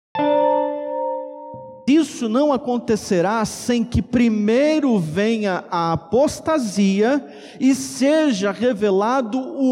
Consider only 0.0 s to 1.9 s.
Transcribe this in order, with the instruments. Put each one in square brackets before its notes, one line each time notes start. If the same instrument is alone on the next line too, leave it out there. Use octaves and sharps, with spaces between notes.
[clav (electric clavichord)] D4 A5 [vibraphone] C5 A#5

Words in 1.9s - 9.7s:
isso não acontecerá sem que primeiro venha a apostasia e seja revelado o